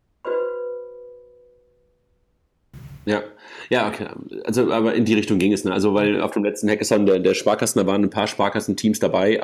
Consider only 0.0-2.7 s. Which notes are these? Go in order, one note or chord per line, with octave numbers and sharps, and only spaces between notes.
F#4 B4 C5 B5